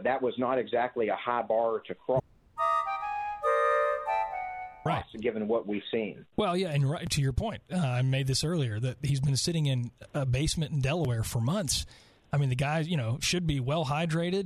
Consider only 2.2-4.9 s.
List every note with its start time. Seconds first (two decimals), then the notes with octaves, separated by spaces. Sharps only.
2.57 E5 A#5 D6 D#6
2.86 G5
3.01 G#5
3.43 A#4 C5 D5 D#6
4.07 E5 G5 A5
4.31 F#5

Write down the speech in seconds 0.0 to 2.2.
that was not exactly a high bar to cross,